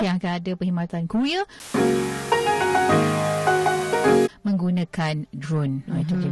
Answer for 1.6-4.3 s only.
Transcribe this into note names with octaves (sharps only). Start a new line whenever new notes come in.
C#2 C#3 F#3 A#3
A#4 A#5
G#4 G#5
F#4 F#5
F#4 F#5
G#2 D#3 A#3 D#4 D#5
F#4 F#5
F#4 F#5
A#4
C#3 F#3 A#3 G#4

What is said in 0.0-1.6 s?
mungkin akan ada perkhidmatan kuria